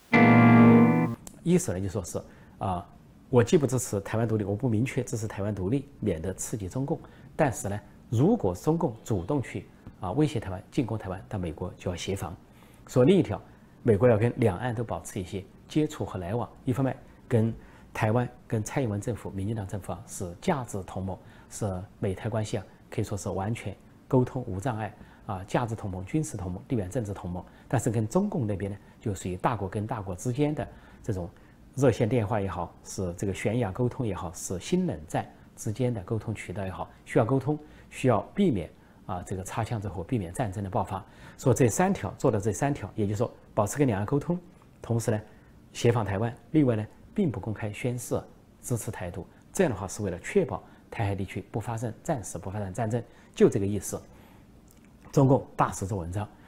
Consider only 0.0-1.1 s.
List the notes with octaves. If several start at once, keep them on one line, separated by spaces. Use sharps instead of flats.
A#2 E3 G#3 A#3 B3 D4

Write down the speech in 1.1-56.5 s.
一手呢就说是啊。我既不支持台湾独立，我不明确支持台湾独立，免得刺激中共。但是呢，如果中共主动去啊威胁台湾、进攻台湾，那美国就要协防。所以另一条，美国要跟两岸都保持一些接触和来往。一方面，跟台湾、跟蔡英文政府、民进党政府啊是价值同盟，是美台关系啊可以说是完全沟通无障碍啊，价值同盟、军事同盟、地缘政治同盟。但是跟中共那边呢，就属于大国跟大国之间的这种。热线电话也好，是这个悬崖沟通也好，是新冷战之间的沟通渠道也好，需要沟通，需要避免啊这个擦枪走火，避免战争的爆发。说这三条做的这三条，也就是说保持跟两岸沟通，同时呢协防台湾，另外呢并不公开宣示支持台独。这样的话是为了确保台海地区不发生战时，不发生战争，就这个意思。中共大肆做文章，